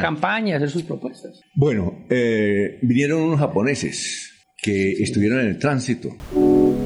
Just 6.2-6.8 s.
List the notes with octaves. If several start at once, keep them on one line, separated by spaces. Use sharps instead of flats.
C#3 G#3 B3 D4 F#4